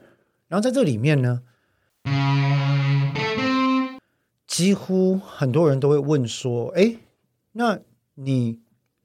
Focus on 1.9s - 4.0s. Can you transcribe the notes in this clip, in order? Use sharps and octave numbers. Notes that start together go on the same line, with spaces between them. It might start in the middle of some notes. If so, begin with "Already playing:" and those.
C#3
A3 A4
C4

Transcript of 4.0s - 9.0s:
几乎很多人都会问说，哎，那你，